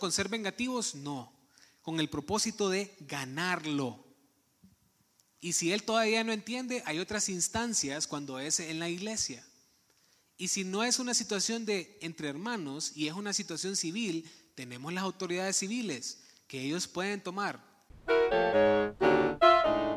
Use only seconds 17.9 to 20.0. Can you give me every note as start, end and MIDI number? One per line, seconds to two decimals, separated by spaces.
18.09 18.25 64
18.09 18.25 66
18.09 18.25 70
18.31 18.50 53
18.31 18.50 57
18.31 18.50 58
18.31 18.50 67
18.31 18.50 69
18.31 18.50 73
18.52 18.85 44
18.52 18.85 56
18.52 18.85 73
19.02 19.29 39
19.02 19.29 46
19.02 19.29 50
19.02 19.29 61
19.02 19.29 66
19.02 19.29 67
19.42 19.60 65
19.42 19.60 76
19.64 19.93 45
19.64 19.93 56
19.64 19.93 57
19.64 19.93 62
19.64 19.93 63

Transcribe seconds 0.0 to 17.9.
¿Con ser vengativos? No. Con el propósito de ganarlo. Y si él todavía no entiende, hay otras instancias cuando es en la iglesia. Y si no es una situación de entre hermanos y es una situación civil, tenemos las autoridades civiles que ellos pueden tomar